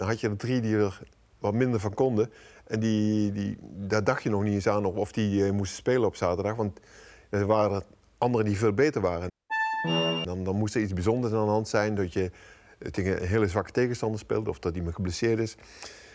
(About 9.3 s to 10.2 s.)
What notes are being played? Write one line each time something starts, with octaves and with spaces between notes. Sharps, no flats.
A5
E2 E3 E4 F7